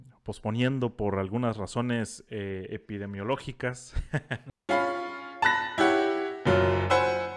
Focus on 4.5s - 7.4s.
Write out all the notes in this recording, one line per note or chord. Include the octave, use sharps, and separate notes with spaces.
C#4 F4 F5 B5
A5 B5 F#6 A#6
E4 G4 C#5 F#5
F#1 F#2 F#3 F4
C5 F#5 G#5 B5 E6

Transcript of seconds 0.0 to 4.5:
posponiendo por algunas razones eh, epidemiológicas